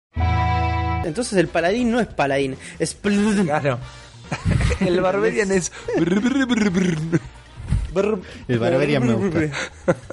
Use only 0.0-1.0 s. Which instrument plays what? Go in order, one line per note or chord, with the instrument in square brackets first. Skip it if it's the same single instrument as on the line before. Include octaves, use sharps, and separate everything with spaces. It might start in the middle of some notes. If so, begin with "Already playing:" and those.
[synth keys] E2 A2 F#5 [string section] E3 E4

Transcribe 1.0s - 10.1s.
Entonces el paladín no es paladín, es. Claro. El Barbarian es. El Barbarian me gusta.